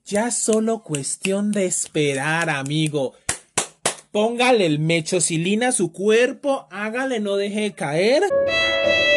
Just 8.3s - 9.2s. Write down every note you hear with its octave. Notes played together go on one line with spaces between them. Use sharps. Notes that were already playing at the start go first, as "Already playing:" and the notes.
Already playing: C#5
E5
D5 E5